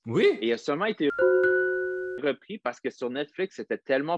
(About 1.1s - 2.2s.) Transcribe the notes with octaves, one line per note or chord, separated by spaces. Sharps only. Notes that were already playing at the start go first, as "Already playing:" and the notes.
Already playing: F6
F#4 C5 F#6
F#6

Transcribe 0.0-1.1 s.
Oui. et il a seulement été